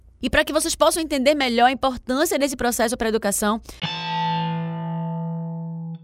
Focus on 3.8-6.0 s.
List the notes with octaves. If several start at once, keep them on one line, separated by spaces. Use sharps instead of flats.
E3 A5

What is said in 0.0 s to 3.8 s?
E para que vocês possam entender melhor a importância desse processo para a educação,